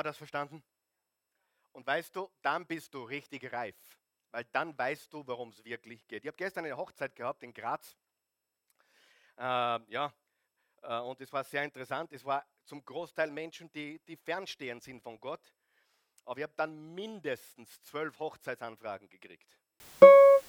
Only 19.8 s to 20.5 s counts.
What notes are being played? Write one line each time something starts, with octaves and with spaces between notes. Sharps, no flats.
C#5